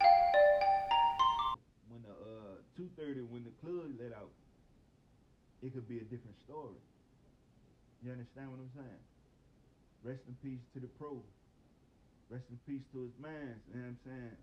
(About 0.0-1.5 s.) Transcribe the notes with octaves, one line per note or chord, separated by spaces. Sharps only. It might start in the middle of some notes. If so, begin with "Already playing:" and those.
G5
F5
D5
G5
A#5
C6
D6